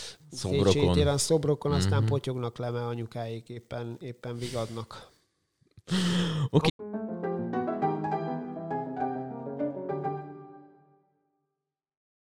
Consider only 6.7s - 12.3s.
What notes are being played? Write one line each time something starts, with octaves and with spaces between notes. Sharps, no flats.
G#3
A3
F3
F3 G4 G5
A#2
B3 F#4 F#5
G#3 E4 E5
D#3 G4 G5
D#3
G#5
E3 G4 G5
B3
G3
E3
C3 G#4 G#5
C3
F#5
C3 G4 G5
C3
A#3
C#3
C#3 D4 D5
F#3
D3 G4 G5
D3 G4 G5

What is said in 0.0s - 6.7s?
Szobrokon. a szobrokon, aztán mm-hmm. potyognak le, mert anyukáik éppen, éppen vigadnak. Oké.